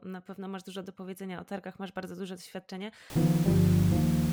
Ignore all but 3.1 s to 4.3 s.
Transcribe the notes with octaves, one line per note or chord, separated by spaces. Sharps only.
D#3 F3 B3
G1 F3 G3
D#2 F3